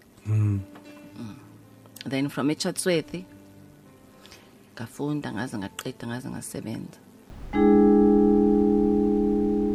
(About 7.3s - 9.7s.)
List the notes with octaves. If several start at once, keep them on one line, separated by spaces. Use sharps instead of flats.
G#3 D4 E4 G#4 G5